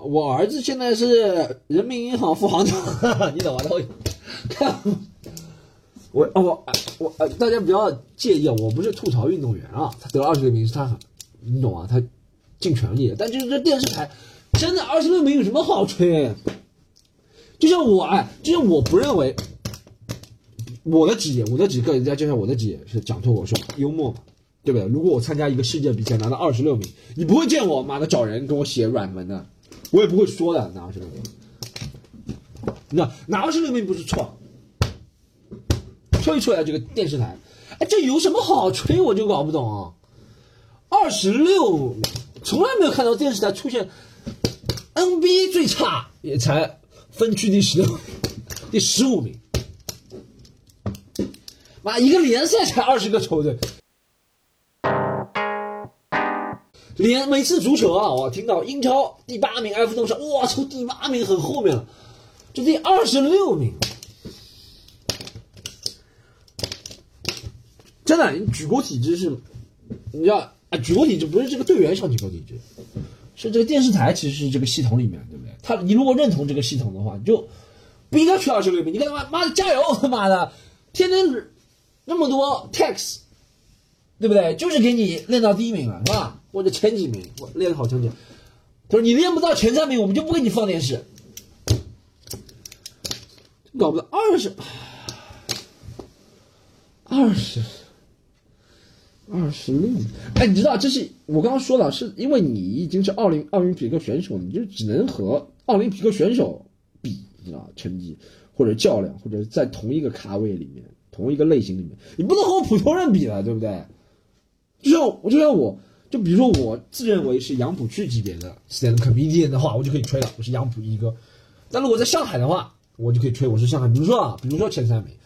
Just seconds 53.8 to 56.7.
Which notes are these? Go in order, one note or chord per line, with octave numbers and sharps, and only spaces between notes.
G2 C3 D#3 G#3 A3
G#3 G#4 A#4 C#5
G#3 B3 D4 D#4 G4 G#4